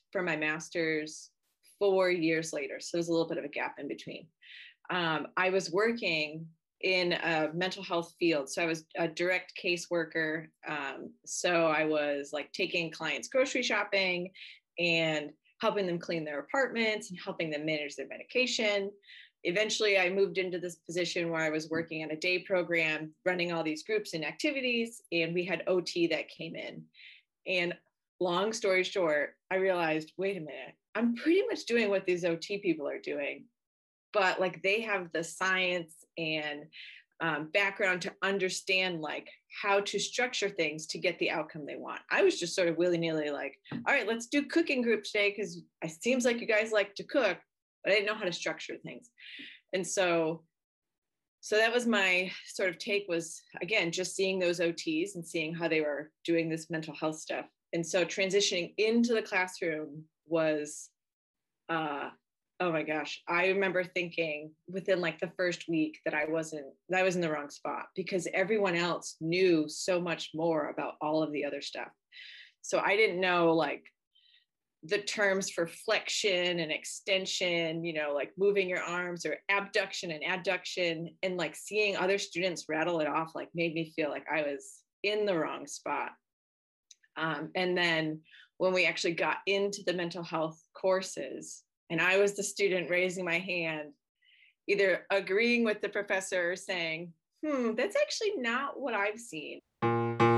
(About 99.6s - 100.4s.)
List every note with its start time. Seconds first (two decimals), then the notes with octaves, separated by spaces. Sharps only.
99.82 A#2
100.20 A#2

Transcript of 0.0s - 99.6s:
for my master's four years later. So there's a little bit of a gap in between. Um, I was working in a mental health field. So I was a direct caseworker. Um, so I was like taking clients grocery shopping and helping them clean their apartments and helping them manage their medication. Eventually, I moved into this position where I was working on a day program, running all these groups and activities, and we had OT that came in. And long story short, I realized wait a minute, I'm pretty much doing what these OT people are doing, but like they have the science and um, background to understand like how to structure things to get the outcome they want. I was just sort of willy nilly like, all right, let's do cooking group today because it seems like you guys like to cook, but I didn't know how to structure things. And so, so that was my sort of take was again just seeing those OTs and seeing how they were doing this mental health stuff. And so transitioning into the classroom was uh oh my gosh. I remember thinking within like the first week that i wasn't that i was in the wrong spot because everyone else knew so much more about all of the other stuff. So i didn't know like the terms for flexion and extension, you know, like moving your arms or abduction and adduction, and like seeing other students rattle it off, like made me feel like I was in the wrong spot. Um, and then when we actually got into the mental health courses, and I was the student raising my hand, either agreeing with the professor or saying, hmm, that's actually not what I've seen.